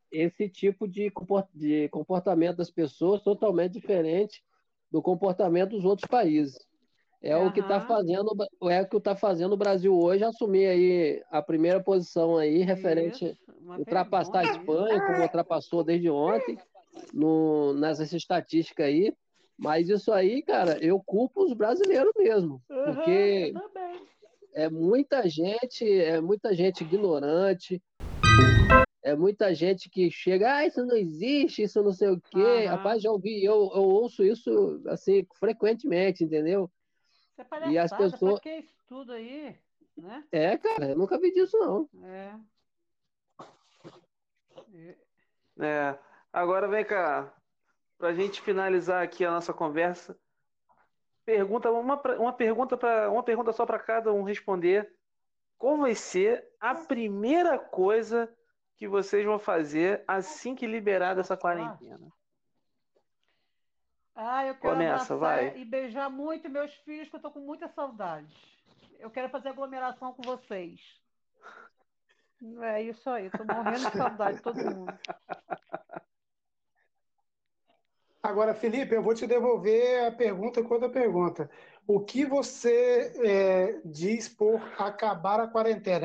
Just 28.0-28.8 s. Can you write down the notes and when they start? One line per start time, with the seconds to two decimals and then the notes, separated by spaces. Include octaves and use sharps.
28.23 D#2 A2 D#6 G6 B6
28.38 C3 A#6
28.56 G2 G3
28.70 B3 C5 E5